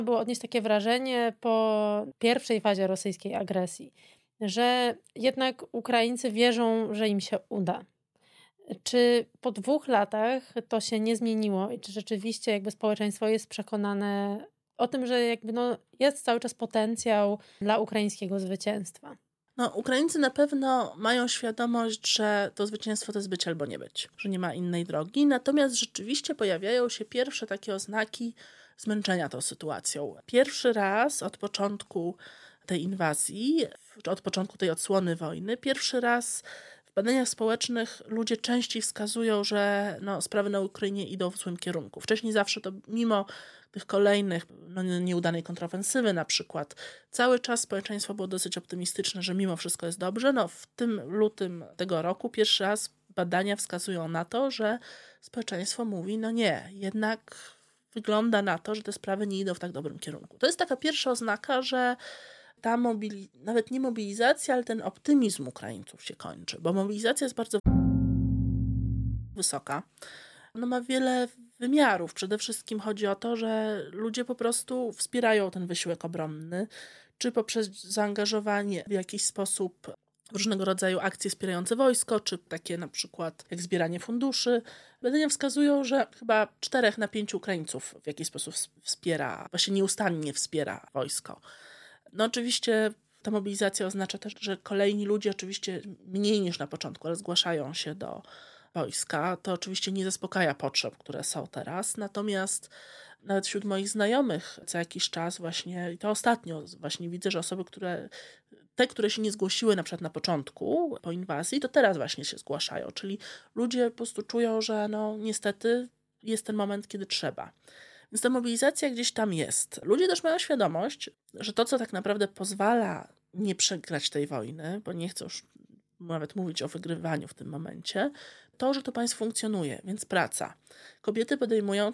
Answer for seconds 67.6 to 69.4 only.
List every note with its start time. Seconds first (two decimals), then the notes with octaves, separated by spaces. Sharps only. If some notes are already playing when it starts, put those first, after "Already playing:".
67.66 B1 A2 F3 C4